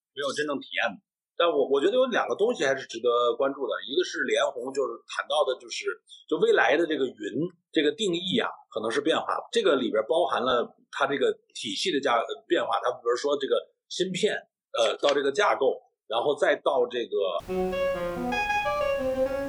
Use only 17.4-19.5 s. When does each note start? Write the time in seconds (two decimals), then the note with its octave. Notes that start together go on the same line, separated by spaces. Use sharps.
17.49 F#3
17.72 C#5
17.94 F3
18.16 B3
18.32 G#5
18.49 G#5
18.65 D5
18.80 C#5
18.99 C4
19.14 C4
19.25 C#4